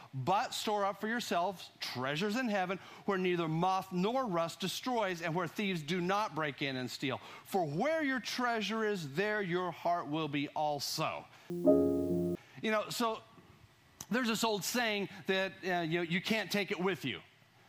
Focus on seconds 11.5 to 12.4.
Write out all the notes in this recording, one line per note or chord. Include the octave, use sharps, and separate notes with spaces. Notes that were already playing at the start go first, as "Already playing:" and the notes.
Already playing: F3
C#4 F4 G#4 D#5
F3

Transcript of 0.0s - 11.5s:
But store up for yourselves treasures in heaven where neither moth nor rust destroys and where thieves do not break in and steal. For where your treasure is, there your heart will be also.